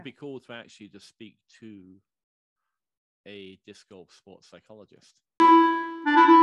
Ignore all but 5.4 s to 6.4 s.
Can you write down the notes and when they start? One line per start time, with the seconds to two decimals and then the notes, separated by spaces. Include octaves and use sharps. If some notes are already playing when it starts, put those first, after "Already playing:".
Already playing: E4
6.06 D4
6.16 E4
6.26 E4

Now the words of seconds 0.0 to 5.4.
be cool to actually just speak to a disc golf sports psychologist,